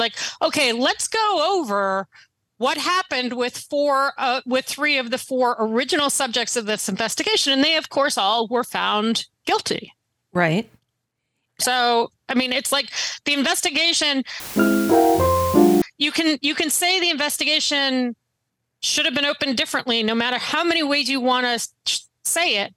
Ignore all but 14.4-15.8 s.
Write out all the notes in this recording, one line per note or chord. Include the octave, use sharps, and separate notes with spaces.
G#3 C4 E4 F6
E4 F#4 A#4 F5 G5
F2 C5 C6
F#3 G#3 D4 F4 F#4